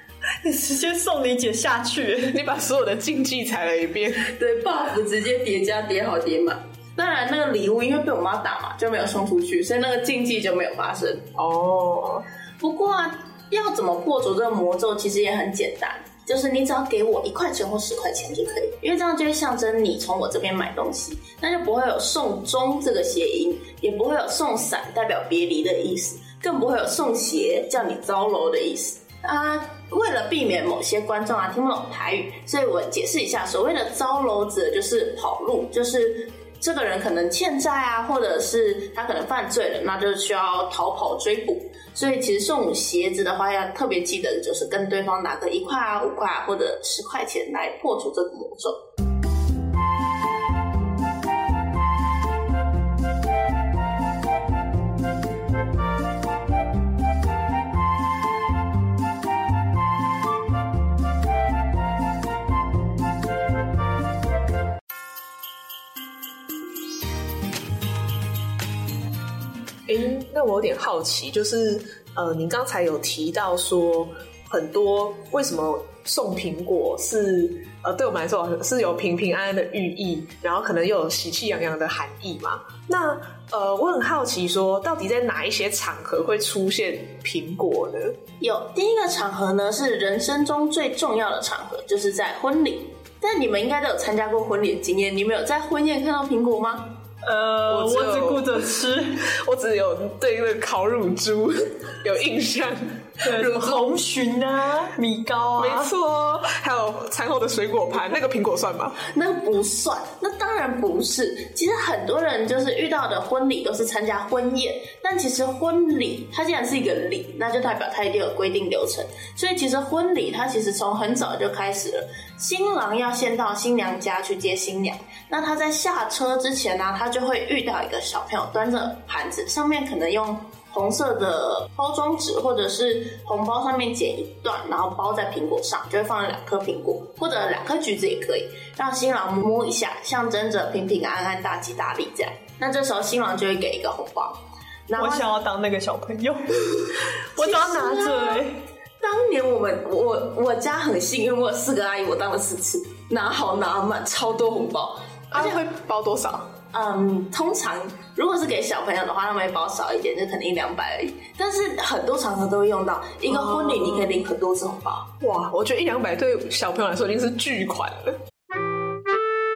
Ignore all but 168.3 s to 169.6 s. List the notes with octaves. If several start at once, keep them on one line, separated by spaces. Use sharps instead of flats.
F#4
A2 E3 G4
G4
A4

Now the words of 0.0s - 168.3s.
你直接送你姐下去，你把所有的禁忌踩了一遍，对，buff 直接叠加叠好叠满。当然，那个礼物因为被我妈打嘛，就没有送出去，所以那个禁忌就没有发生。哦，不过啊，要怎么破除这个魔咒，其实也很简单。就是你只要给我一块钱或十块钱就可以，因为这样就会象征你从我这边买东西，那就不会有送终这个谐音，也不会有送伞代表别离的意思，更不会有送鞋叫你糟楼的意思啊。为了避免某些观众啊听不懂台语，所以我解释一下，所谓的糟楼指的就是跑路，就是这个人可能欠债啊，或者是他可能犯罪了，那就需要逃跑追捕。所以其实送鞋子的话，要特别记得，就是跟对方拿个一块啊、五块啊或者十块钱来破除这个魔咒。那我有点好奇，就是呃，你刚才有提到说很多为什么送苹果是呃，对我们来说是有平平安安的寓意，然后可能又有喜气洋洋的含义嘛？那呃，我很好奇说，到底在哪一些场合会出现苹果呢？有第一个场合呢，是人生中最重要的场合，就是在婚礼。但你们应该都有参加过婚礼的经验，你们有在婚宴看到苹果吗？呃，我只顾着吃，我只有对那个烤乳猪有印象。红鲟啊，米糕啊，没错，还有餐后的水果盘，那个苹果算吗？那不算，那当然不是。其实很多人就是遇到的婚礼都是参加婚宴，但其实婚礼它既然是一个礼，那就代表它一定有规定流程。所以其实婚礼它其实从很早就开始了，新郎要先到新娘家去接新娘，那他在下车之前呢、啊，他就会遇到一个小朋友端着盘子，上面可能用。红色的包装纸，或者是红包上面剪一段，然后包在苹果上，就会放了两颗苹果，或者两颗橘子也可以，让新郎摸一下，象征着平平安安、大吉大利这样。那这时候新郎就会给一个红包。然后我想要当那个小朋友，我只要拿着、欸。当年我们我我家很幸运，我有四个阿姨，我当了四次，拿好拿满，超多红包。而且、啊、会包多少？嗯，通常如果是给小朋友的话，他们会包少一点，就可能一两百而已。但是很多场合都会用到，一个婚礼你可以领很多次红包。哇，我觉得一两百对小朋友来说已经是巨款了。